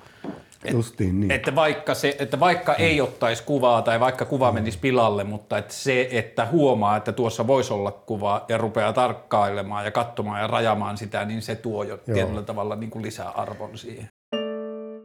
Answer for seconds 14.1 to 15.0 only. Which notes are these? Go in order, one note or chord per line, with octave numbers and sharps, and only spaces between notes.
A3 D5 F7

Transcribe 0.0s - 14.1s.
Et, Justiin niin. Että vaikka, se, että vaikka mm. ei ottaisi kuvaa tai vaikka kuva menisi pilalle, mutta että se, että huomaa, että tuossa voisi olla kuva ja rupeaa tarkkailemaan ja katsomaan ja rajamaan sitä, niin se tuo jo Joo. tietyllä tavalla niin kuin lisäarvon siihen.